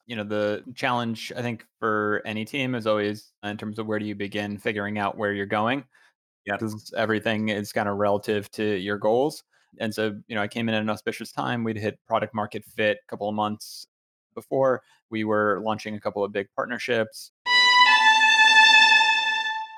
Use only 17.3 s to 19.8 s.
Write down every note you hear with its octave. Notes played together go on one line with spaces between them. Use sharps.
B5
A5